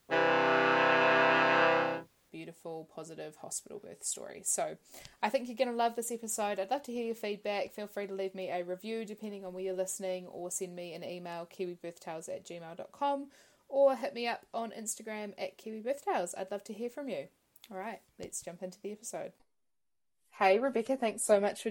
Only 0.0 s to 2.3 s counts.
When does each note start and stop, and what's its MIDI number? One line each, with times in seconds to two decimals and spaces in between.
0.11 1.95 43
0.11 1.95 48
0.11 1.95 52